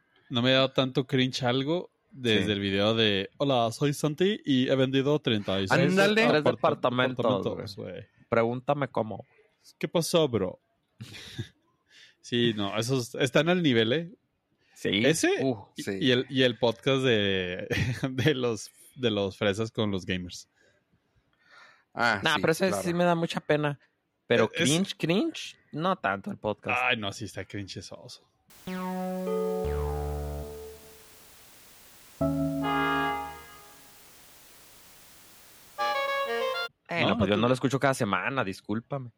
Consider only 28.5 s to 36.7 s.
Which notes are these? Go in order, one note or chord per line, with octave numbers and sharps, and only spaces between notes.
F#3
A4
D2
D#2 C#4 E5
A#3 F4 G#4
D5 G#5
C#5
C#5
A#3
C5
F5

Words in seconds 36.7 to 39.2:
Bueno, no, pues yo tú- no lo escucho cada semana, discúlpame.